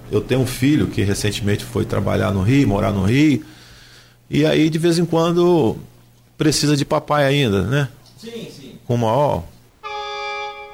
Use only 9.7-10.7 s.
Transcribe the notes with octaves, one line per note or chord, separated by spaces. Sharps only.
G#4 C#5 D6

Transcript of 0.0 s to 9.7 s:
Eu tenho um filho que recentemente foi trabalhar no Rio, morar no Rio, e aí de vez em quando precisa de papai ainda, né? Sim, sim. Com maior.